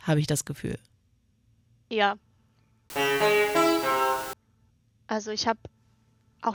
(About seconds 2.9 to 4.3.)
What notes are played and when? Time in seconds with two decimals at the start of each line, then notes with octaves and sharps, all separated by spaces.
2.96 C#3
3.20 G#3
3.55 E4
3.83 C3